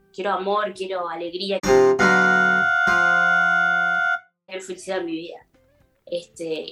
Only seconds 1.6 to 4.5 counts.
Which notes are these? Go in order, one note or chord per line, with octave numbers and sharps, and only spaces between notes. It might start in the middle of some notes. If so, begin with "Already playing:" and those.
C3 F3 D4
B2 D3 F#3 F5 F#5
F3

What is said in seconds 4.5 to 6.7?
quiero felicidad en mi vida. Este,